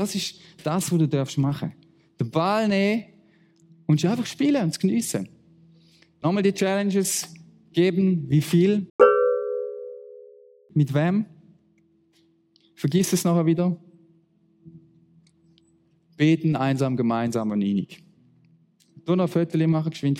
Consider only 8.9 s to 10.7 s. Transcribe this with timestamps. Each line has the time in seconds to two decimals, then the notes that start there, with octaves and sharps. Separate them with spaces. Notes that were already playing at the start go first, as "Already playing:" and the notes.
9.00 G#4 B4 C#5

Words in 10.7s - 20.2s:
mit wem. Vergiss es nachher wieder. Beten einsam, gemeinsam und innig. Du noch ein Foto machen, geschwind